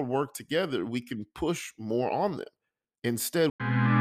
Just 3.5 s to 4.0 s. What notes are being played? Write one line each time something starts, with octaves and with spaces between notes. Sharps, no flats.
B2 G#3 C4
D4